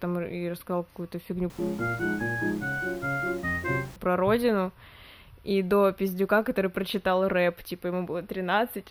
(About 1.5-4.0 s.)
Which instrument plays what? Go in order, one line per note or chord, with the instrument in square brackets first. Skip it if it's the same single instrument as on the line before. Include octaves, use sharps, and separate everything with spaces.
[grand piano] F3 G#3 C#4
[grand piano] A#2 [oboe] F5
[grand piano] F3 G#3 D#4 [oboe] F#5
[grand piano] A#2 [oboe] G#5
[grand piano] F3 G#3 D#4
[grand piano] C#3 [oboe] F#5
[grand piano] F#3 C#4 F4
[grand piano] C#3 [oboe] F5
[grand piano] F#3 C#4 F4
[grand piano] F2 [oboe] D#5
[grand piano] C3 F#3 C#4 F4 [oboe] C5